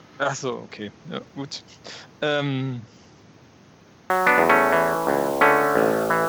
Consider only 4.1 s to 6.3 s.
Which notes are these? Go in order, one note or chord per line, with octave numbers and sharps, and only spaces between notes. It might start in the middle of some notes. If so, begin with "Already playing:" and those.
Already playing: F#3
B3 D4
E2
A3 C#4
E3
C#2
D3 A3 C#4
A1
E3